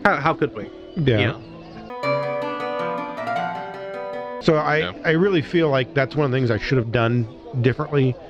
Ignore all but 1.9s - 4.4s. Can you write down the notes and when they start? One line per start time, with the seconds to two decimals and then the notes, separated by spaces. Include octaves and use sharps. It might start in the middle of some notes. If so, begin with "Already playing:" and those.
Already playing: B3
2.03 C#3 D5
2.23 B3
2.42 D4
2.60 B3
2.79 F3
2.98 D4
3.17 A#2 E5
3.27 F5
3.36 F3 F#5
3.55 G3
3.74 G3
3.94 B3
4.13 B3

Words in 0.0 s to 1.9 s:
How, how could we? Yeah.